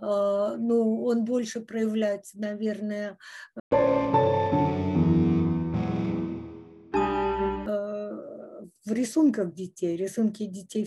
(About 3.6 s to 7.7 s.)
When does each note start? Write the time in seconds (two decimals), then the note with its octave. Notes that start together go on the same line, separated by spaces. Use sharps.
3.72 A#1 C#4 C5 D5 A5
4.13 G2 C3 A4 C#5 A5
4.52 F#2 D3 F#3
4.95 E2
5.74 A#2 F#3 G#3
6.94 B1 G3 D4 G4 A5 D#6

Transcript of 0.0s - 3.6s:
ну, он больше проявляется, наверное, э,